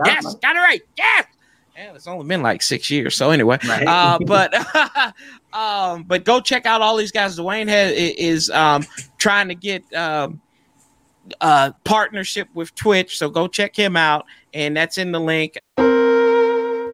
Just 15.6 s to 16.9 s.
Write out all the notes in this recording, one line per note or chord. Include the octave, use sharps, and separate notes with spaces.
C4 A#4